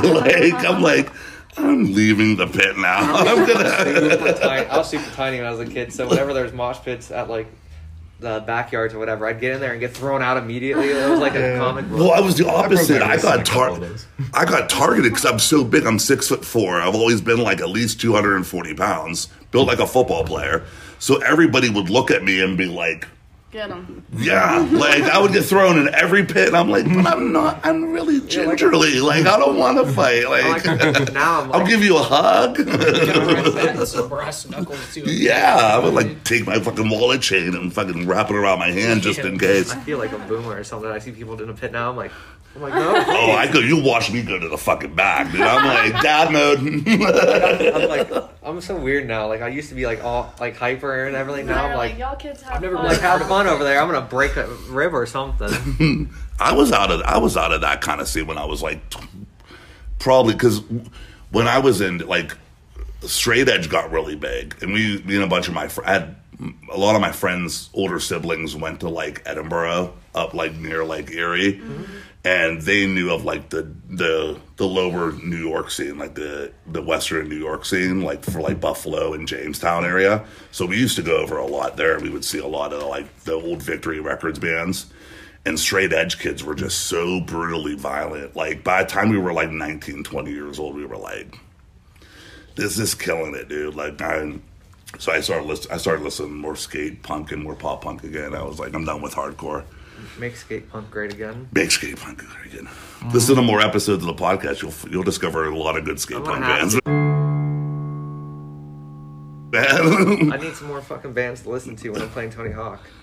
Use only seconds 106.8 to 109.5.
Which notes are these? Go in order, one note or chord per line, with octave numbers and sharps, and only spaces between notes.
D2 G#6 C7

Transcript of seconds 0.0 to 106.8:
Like I'm like, I'm leaving the pit now. I'm gonna. super tiny. I was super tiny when I was a kid, so whenever there's mosh pits at like the backyards or whatever, I'd get in there and get thrown out immediately. It was like a Yeah. comic. Well, I was the opposite. I wrist in a got couple tar- I got targeted because I'm so big. I'm six foot four. I've always been like at least 240 pounds, built like a football player. So everybody would look at me and be like, Get him. "Yeah," like I would get thrown in every pit. And I'm like, "But I'm not. I'm really gingerly. Like I don't want to fight. Like, Like now I'm I'll give you a hug." brass knuckles too. Yeah, I would like take my fucking wallet chain and fucking wrap it around my hand just in case. I feel like a boomer or something. I see people in a pit now. I'm like, I'm like, no. Oh, I go. You watch me go to the fucking back, dude. I'm like dad mode. I'm like, I'm so weird now. Like I used to be like all like hyper and everything. Now I'm like, y'all kids have never fun. like have fun over there. I'm gonna break a rib or something. I was out of I was out of that kind of scene when I was like tw- probably because when I was in like straight edge got really big, and we me and a bunch of my fr- I had a lot of my friends' older siblings went to like Edinboro up like near like Erie, mm-hmm. And they knew of like the the the lower New York scene, like the the western New York scene, like for like Buffalo and Jamestown area. So we used to go over a lot there. We would see a lot of like the old Victory Records bands. And straight edge kids were just so brutally violent. Like by the time we were like 19, 20 years old, we were like, this is killing it, dude. Like I, so I started listen, I started listening more skate punk and more pop punk again. I was like, I'm done with hardcore. Make skate punk great again. Make skate punk great again. Listen to more episodes of the podcast. You'll you'll discover a lot of good skate punk bands, to.